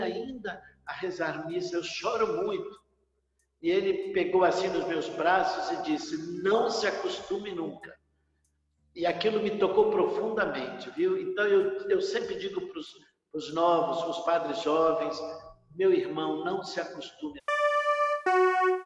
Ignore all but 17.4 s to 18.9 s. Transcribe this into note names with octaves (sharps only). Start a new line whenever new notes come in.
D5
F#4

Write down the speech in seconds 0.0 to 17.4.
ainda a rezar missa, eu choro muito. E ele pegou assim nos meus braços e disse: Não se acostume nunca. E aquilo me tocou profundamente, viu? Então eu, eu sempre digo para os novos, os padres jovens: Meu irmão, não se acostume